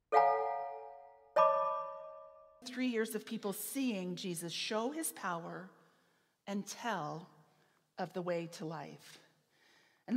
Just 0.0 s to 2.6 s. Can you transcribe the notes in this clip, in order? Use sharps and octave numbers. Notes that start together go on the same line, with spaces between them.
A4 C#5 F5 F#5 G#5 A#5
C#5 D#5 A5 B5 D6